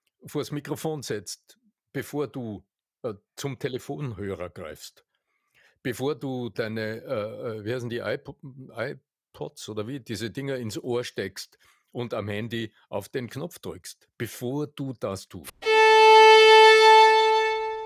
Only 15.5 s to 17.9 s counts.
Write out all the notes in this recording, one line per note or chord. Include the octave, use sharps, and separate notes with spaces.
A4 A5